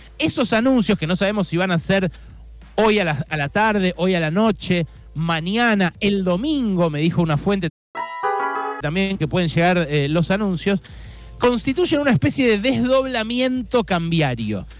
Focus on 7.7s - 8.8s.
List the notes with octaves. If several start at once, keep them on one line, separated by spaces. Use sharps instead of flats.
E5 A#5 B5
G4 G#4 B4
C#4 B5
G#4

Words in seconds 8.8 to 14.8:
también que pueden llegar eh, los anuncios, constituyen una especie de desdoblamiento cambiario.